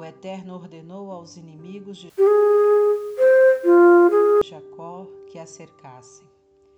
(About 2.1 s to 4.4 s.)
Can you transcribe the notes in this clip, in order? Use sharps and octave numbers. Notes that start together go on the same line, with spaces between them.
G4
G#4
C5
F4
G#4